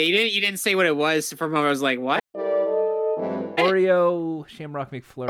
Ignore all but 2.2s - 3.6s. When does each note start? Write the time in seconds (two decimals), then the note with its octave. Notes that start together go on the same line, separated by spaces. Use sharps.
2.35 G3 E4 A4 A#4 D5
2.66 A4 D#5
3.17 G2 E3 F#3 G#3 C4